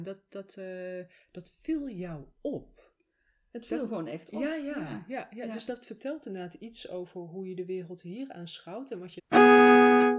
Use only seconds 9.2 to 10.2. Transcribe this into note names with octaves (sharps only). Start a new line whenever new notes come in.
B3 G#4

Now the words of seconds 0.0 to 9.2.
En dat, dat, eh, dat viel jou op. het viel dat- gewoon echt op. Ja, ja, ja, ja, Ja. Dus dat vertelt inderdaad iets over hoe je de wereld hier aanschouwt en wat je